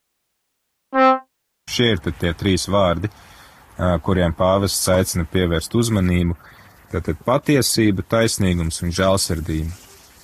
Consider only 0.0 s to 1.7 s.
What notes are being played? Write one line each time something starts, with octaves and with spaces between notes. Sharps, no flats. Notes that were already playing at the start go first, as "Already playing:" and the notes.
C4